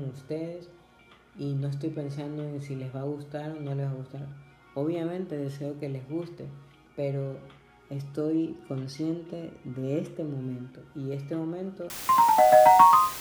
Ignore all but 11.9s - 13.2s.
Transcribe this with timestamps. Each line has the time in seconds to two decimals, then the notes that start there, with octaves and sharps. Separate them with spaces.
12.09 C6
12.18 A#5
12.28 A5
12.38 D#5 F#5
12.52 D#5 F#5
12.66 F#5 A#5
12.79 A#5 C#6
12.93 C6 D#6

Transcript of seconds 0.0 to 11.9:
ustedes y no estoy pensando en si les va a gustar o no les va a gustar. Obviamente deseo que les guste, pero estoy consciente de este momento y este momento